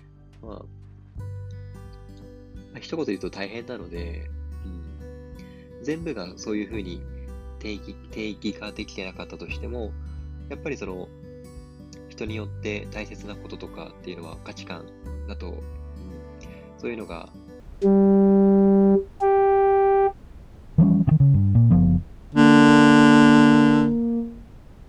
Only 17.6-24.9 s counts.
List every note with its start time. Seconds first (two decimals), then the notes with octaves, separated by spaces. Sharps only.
17.83 G3
19.21 G4
20.78 E3 F3 G3 C#4
21.07 C3 D#3
21.20 C#3
21.34 G2
21.55 A#2
21.70 F#1 F3 B3
22.35 D3 A#3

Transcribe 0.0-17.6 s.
まあ、まあ、一言言うと大変なので、うん、全部がそういうふうに定義定義ができてなかったとしても、やっぱりその、人によって大切なこととかっていうのは価値観だと、うん、そういうのが